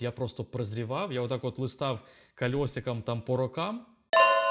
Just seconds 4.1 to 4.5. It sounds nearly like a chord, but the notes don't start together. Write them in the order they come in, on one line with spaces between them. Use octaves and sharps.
E5 C6 C#5